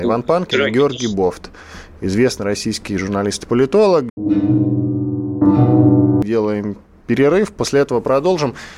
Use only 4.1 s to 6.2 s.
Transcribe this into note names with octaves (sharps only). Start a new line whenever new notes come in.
G#2
G2
G#2
B2
G2
B2
G#2
G2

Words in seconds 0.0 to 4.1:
Ну, Иван Панкин и Георгий Бофт. Известный российский журналист-политолог.